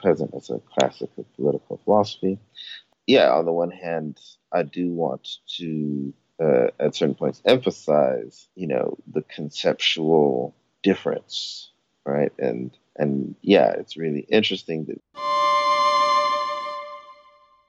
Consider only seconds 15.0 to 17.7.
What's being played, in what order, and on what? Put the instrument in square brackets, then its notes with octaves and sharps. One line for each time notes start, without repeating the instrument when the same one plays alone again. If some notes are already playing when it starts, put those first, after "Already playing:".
[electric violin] D5 C6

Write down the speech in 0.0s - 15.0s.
peasant is a classic of political philosophy. Yeah, on the one hand, I do want to uh, at certain points emphasize, you know, the conceptual difference, right? And and yeah, it's really interesting that